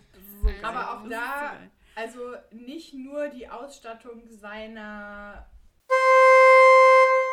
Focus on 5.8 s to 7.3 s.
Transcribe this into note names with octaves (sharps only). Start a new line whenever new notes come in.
C5